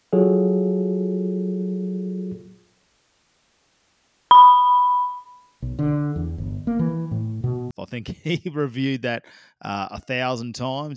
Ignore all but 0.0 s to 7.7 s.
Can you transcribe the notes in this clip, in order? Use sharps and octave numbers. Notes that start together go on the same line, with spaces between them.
F#3 F4 G#4 A4
B5
B1
D3
E2
G1
A#3
E3
A2
B2